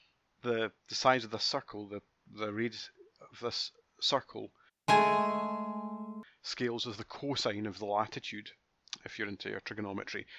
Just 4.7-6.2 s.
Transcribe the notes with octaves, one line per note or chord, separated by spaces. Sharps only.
G#3 A3 G#5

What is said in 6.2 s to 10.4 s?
scales as the cosine of the latitude if you're into your trigonometry.